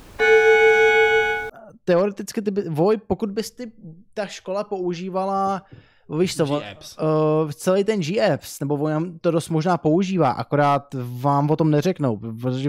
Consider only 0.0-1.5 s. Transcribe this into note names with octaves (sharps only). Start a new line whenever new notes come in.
A4 F#5 G#5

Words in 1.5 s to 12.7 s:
teoreticky, ty by, voj, pokud bys ty, ta škola používala, víš co, uh, celý ten G-apps, nebo on to dost možná používá, akorát vám o tom neřeknou, protože